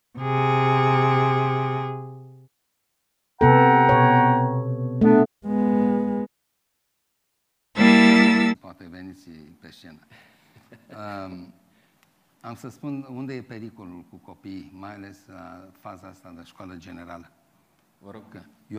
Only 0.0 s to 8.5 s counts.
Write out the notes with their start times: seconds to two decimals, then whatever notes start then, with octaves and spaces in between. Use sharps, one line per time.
0.19 C3 G#4
3.41 C3 B3 A4 F#5 G5 A#5
3.89 B2 C#5
5.01 A3 B3 D4
5.46 G#3 B3
7.77 G3 A#3 E4 A5 E6 A6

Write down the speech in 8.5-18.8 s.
poate veniți pe scenă. Um, Am să spun unde e pericolul cu copiii, mai ales la faza asta de școală generală. Vă rog. Că eu